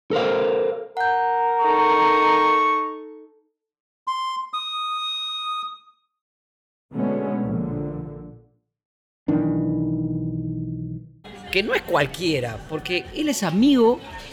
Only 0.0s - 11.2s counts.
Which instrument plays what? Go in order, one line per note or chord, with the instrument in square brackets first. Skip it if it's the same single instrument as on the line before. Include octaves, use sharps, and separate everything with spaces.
[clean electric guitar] A4 A#4 C5 F5
[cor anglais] A#4 [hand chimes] F#5 G6
[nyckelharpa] D#4 A4 [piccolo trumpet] C#6
[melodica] C6
D#6
[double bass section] B2 D3 G#3 A3 B3 C#4
A#1 D3
[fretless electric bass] B1 D#3 E3 D4